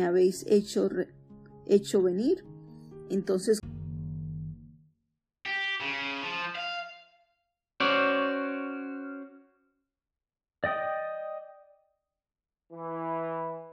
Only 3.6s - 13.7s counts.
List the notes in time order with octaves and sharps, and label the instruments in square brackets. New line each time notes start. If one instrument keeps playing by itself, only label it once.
[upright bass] F#1 D#3
[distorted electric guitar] G4
C#3
F3
F5
[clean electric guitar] C#4 F#4 C5 D5
[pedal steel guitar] D5 D#5 G5 D#6
[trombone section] E3